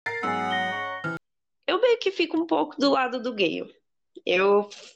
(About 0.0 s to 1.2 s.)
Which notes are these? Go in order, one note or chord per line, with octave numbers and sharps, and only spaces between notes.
A#4 A6 C7
G#2 F#3 B3 F#5 G#5 E6
A#6 G7
C#4 A#5 C#6
C3 E3 F3 F6